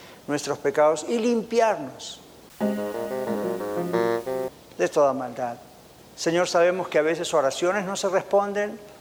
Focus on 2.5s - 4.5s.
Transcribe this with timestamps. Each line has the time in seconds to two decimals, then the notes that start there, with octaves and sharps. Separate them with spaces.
2.60 C3 G#3
2.77 G#2
2.93 A#2
3.10 C3
3.26 A#2 G#3
3.35 G#2
3.43 A#2 F#3
3.60 G#2
3.76 F3
3.93 A#2 F#3
4.26 C3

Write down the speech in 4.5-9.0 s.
de toda maldad. Señor, sabemos que a veces oraciones no se responden